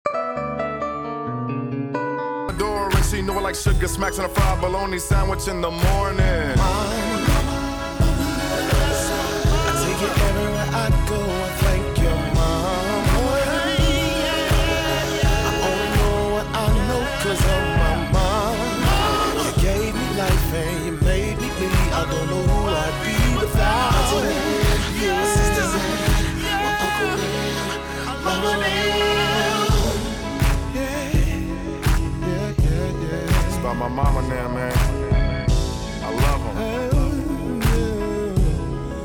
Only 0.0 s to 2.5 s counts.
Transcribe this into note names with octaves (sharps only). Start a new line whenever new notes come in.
D5
B3 E5
D2 D5
D3 E5
D3 D5
A#3
B2
C#3
C#3
D4 B4
D4